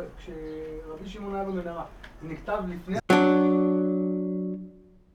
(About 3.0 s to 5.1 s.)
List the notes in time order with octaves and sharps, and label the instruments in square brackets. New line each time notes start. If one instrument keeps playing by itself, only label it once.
[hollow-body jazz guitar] F#3 D4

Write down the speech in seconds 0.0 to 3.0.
כשרבי שמעון היה במנהרה? זה נכתב לפני...